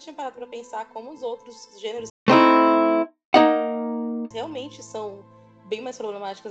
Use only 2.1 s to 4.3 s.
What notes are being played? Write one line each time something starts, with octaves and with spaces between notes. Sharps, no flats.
A3 C4 D#4 E4
A#3 D#4 F#5